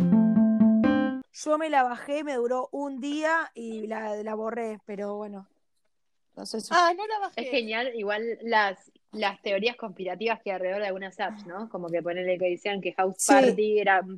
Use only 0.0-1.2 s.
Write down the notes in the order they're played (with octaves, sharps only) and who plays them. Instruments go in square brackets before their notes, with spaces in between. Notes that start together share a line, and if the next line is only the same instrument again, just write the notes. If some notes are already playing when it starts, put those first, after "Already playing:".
Already playing: [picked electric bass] F3 [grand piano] C4
[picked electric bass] A3
A3
A3
[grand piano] C4 [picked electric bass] D4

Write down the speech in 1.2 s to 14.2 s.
Yo me la bajé, me duró un día y la, la borré, pero bueno. Si- Ah, no la bajé. Es genial, igual las, las teorías conspirativas que hay alrededor de algunas apps, ¿no? Como que ponerle que decían que House Sí. Party era un